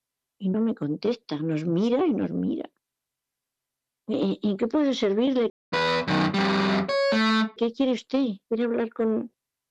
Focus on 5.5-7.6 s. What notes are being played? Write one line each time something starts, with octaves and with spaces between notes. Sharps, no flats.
E2 B4
F#2 D#3
F2 G3
C#5
A3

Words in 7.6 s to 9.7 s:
¿Qué quiere usted? ¿Quiere hablar con...?